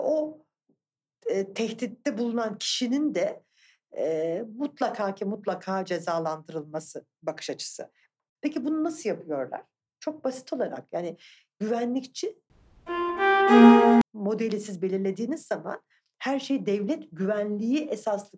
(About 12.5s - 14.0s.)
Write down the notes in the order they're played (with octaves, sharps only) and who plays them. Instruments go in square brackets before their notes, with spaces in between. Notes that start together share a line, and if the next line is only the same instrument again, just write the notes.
[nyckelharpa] F4
G4
[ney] A#3 [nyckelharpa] G#4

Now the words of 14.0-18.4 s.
modeli siz belirlediğiniz zaman her şey devlet güvenliği esaslı